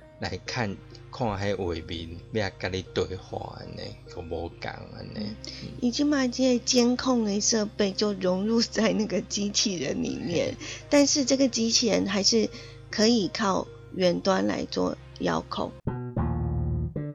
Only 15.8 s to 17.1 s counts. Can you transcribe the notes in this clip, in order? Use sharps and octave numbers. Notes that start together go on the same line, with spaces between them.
B2
A#1 D#2 A2 F3
D3